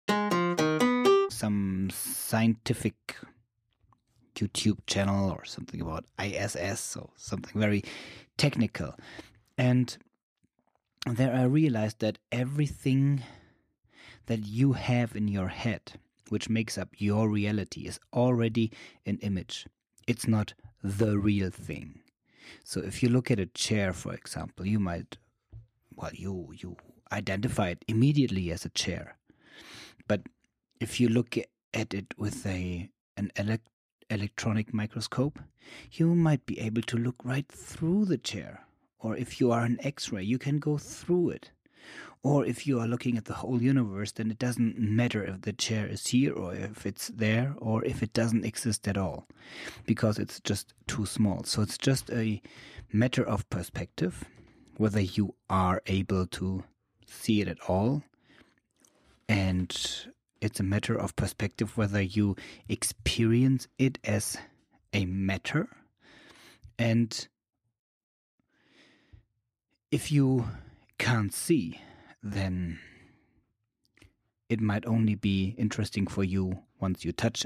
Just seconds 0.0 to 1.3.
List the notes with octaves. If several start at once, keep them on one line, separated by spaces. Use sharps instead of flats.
G#3
F3
D#3
B3
G4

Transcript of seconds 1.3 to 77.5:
some scientific YouTube channel or something about ISS or something very technical. And there I realized that everything that you have in your head, which makes up your reality, is already an image. It's not the real thing. So if you look at a chair, for example, you might, well, you, you identify it immediately as a chair. But if you look at it with a, an elect, electronic microscope, you might be able to look right through the chair. Or if you are an X-ray, you can go through it. Or if you are looking at the whole universe, then it doesn't matter if the chair is here or if it's there or if it doesn't exist at all because it's just too small. So it's just a matter of perspective, whether you are able to see it at all and it's a matter of perspective whether you experience it as a matter. And if you can't see, then it might only be interesting for you once you touch